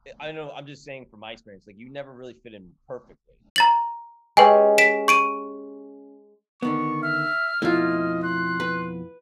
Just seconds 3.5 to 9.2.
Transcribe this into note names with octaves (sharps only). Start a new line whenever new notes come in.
A#5 A6 F#7
G#3 C#4 G4 B4 G5 G#5
B6 D7 E7
C#6 D7 D#7
D3 D#3 B3 C#6
E5 F6
F2 B2 A3 E4 F4 D#5
C6 F#6
B4